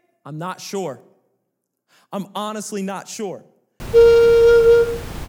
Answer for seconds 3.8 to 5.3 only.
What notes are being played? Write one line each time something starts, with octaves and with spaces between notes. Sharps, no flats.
A#4